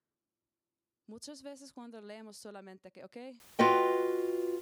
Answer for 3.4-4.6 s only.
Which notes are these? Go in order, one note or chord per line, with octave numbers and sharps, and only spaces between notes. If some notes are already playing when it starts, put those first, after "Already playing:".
F4 F#4 B4 D#5 G5